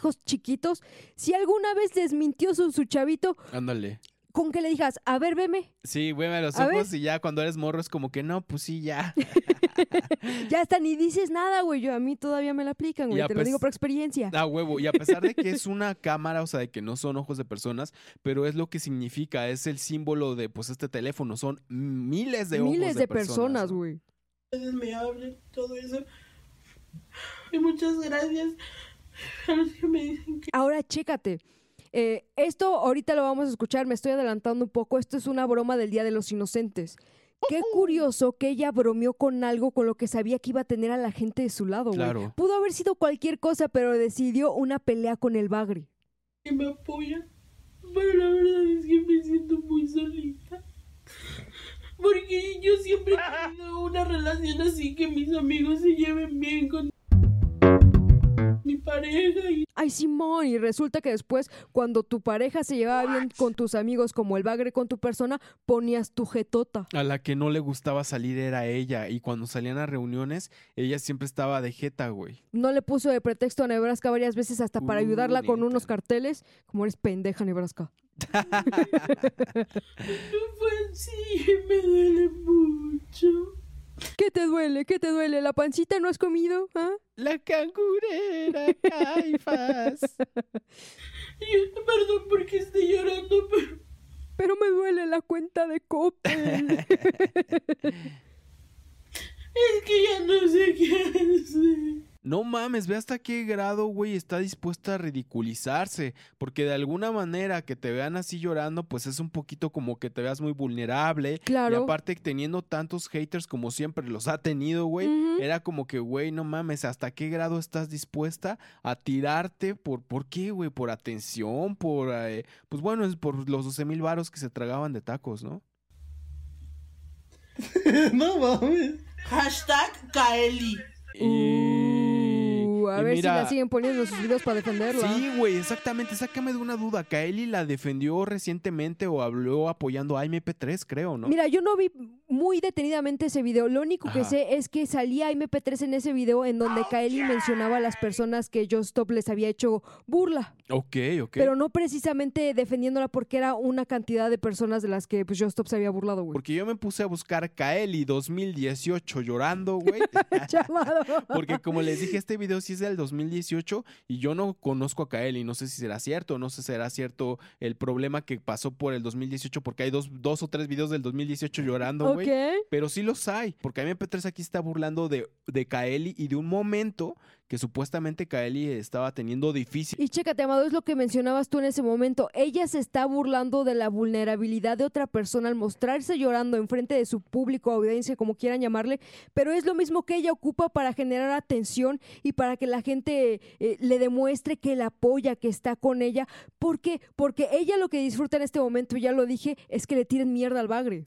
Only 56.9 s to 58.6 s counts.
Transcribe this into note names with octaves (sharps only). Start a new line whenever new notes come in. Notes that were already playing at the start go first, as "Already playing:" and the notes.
F#2
G#2
E2
F#2
F#2
F#2
B2
B2
A2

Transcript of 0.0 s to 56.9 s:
chiquitos, si alguna vez les mintió su, su chavito, Ándale. con que le digas, a ver, veme, Sí, veme a los A ojos ver. y ya cuando eres morro es como que no, pues sí, ya. ya está, ni dices nada, güey. Yo a mí todavía me la aplican, güey. Te lo digo por experiencia. Ah, huevo. Y a pesar de que es una cámara, o sea, de que no son ojos de personas, pero es lo que significa, es el símbolo de, pues, este teléfono. Son miles de ojos Miles de, personas. personas, güey. veces me hablan, todo eso. Y muchas gracias me dicen que Ahora, chécate. Eh, esto ahorita lo vamos a escuchar, me estoy adelantando un poco. Esto es una broma del Día de los Inocentes. Qué curioso que ella bromeó con algo con lo que sabía que iba a tener a la gente de su lado, güey. Claro. Pudo haber sido cualquier cosa, pero decidió una pelea con el bagre. que me apoyan. Pero la verdad es que me siento muy solita. Porque yo siempre he tenido una relación así que mis amigos se lleven bien con